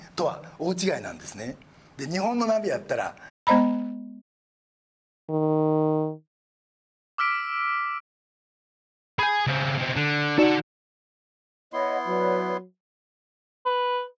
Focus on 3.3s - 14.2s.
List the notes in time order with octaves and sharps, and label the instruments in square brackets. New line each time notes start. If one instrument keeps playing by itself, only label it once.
[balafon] G#3 B3 C5 D#5 A#5 B5
[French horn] D#3
[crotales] D6 E6 F6 B6 D7
[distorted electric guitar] G#4 G#5 [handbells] B5 G6
[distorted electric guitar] C#3 C4
B2 C4
D3
[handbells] D#4 F#4 D5 [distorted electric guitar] A4 F#5
[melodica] B3 E4 C6 [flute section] C#5 D#5 F#5
[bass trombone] F#3 [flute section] B4 C#5 D5
[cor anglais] B4